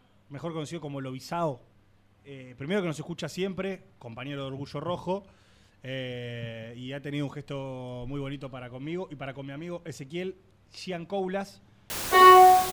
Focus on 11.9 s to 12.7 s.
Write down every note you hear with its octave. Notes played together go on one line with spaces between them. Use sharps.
F#4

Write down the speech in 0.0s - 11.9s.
mejor conocido como Lobizao. Eh, primero que nos escucha siempre, compañero de Orgullo Rojo. eh, y ha tenido un gesto muy bonito para conmigo y para con mi amigo Ezequiel Giancoulas,